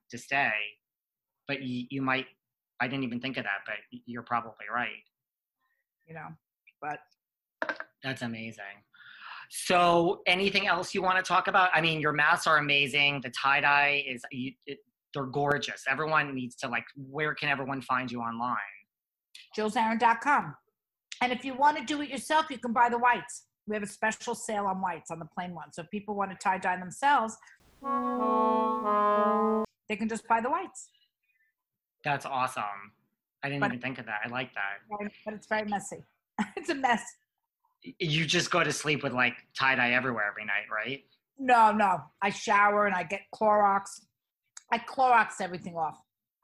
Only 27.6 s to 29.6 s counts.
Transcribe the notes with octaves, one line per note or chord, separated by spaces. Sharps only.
B3 C#4
C#4
A3
G#3
A3